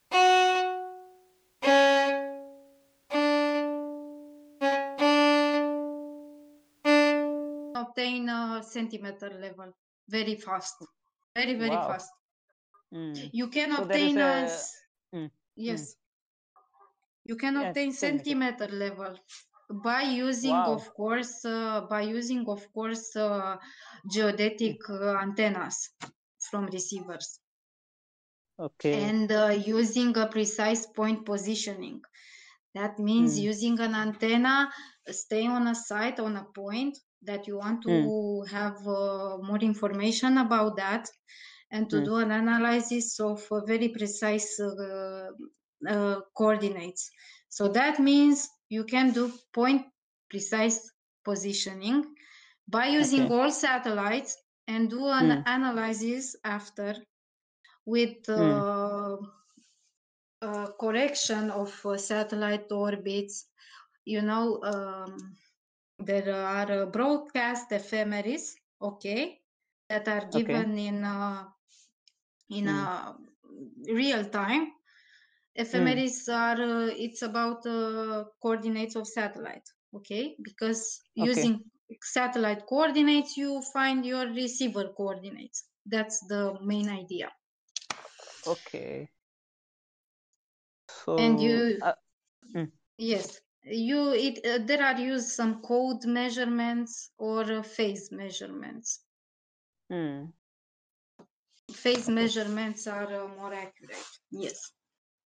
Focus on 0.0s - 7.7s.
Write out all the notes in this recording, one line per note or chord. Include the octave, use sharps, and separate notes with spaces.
F#4
C#4
D4
C#4
D4
D4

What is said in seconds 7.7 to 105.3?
obtain a centimeter level very fast very very Wow. fast Mm. you can So obtain a, Mm, yes you can Yes, obtain tell centimeter level by using Wow. of course uh, by using of course uh, geodetic Mm. uh, antennas from receivers Okay. and uh, using a precise point positioning. That means Mm. using an antenna, stay on a site, on a point that you want to have uh, more information about that, and to Mm. do an analysis of uh, very precise uh, uh, coordinates. So that means you can do point precise positioning by using Okay. all satellites and do an Mm. analysis after with Mm. uh, uh, correction of uh, satellite orbits. You know, um, there are uh, broadcast ephemeris, okay, that are Okay. given in uh, in Mm. uh, real time. Ephemeris are uh, it's about uh, coordinates of satellite, okay, because Okay. using satellite coordinates you find your receiver coordinates. That's the main idea. Okay. So and you uh, mm. yes you it uh, there are used some code measurements or uh, phase measurements mm. phase measurements are uh, more accurate yes